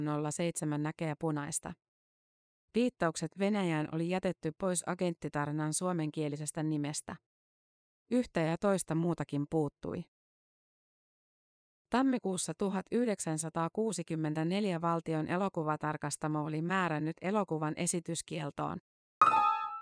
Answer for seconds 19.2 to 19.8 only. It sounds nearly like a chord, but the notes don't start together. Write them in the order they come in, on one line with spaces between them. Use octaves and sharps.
D#6 E6 A5 G#5